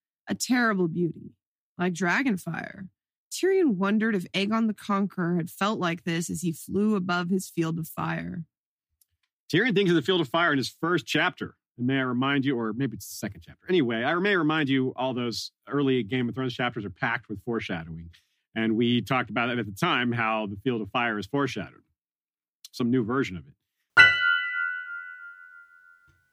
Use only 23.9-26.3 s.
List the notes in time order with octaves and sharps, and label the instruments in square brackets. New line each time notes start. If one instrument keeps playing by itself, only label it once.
[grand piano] F6 F#6 B6 E7 F#7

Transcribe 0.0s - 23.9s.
a terrible beauty, like dragonfire Tyrion wondered if Aegon the Conqueror had felt like this as he flew above his field of fire. Tyrion thinks of the field of fire in his first chapter. And may I remind you, or maybe it's the second chapter. Anyway, I may remind you all those early Game of Thrones chapters are packed with foreshadowing. And we talked about it at the time how the field of fire is foreshadowed, some new version of it.